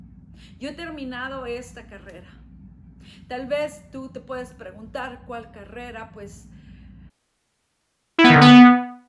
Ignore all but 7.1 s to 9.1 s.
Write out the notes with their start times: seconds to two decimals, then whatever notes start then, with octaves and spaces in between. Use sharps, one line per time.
8.18 E4
8.24 B3
8.30 D#3
8.36 D3
8.41 B3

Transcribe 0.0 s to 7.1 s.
Yo he terminado esta carrera. Tal vez tú te puedes preguntar cuál carrera, pues